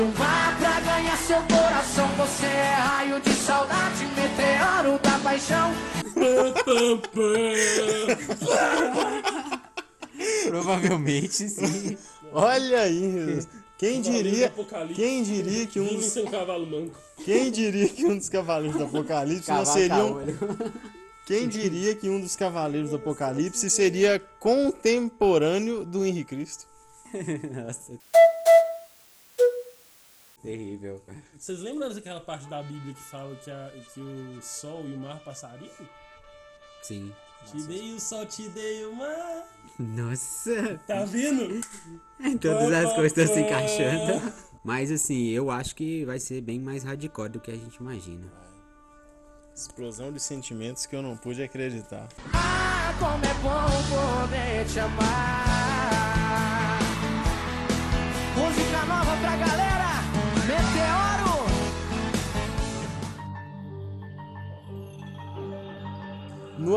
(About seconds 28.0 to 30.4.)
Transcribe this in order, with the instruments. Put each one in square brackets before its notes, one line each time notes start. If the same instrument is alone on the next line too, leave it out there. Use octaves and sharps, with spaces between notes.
[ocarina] E5
E5
B4